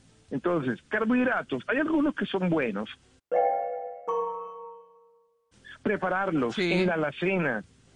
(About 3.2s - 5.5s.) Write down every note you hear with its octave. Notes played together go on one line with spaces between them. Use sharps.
B4 C#5 D#5 F5 G5
A#4 A#5 C#6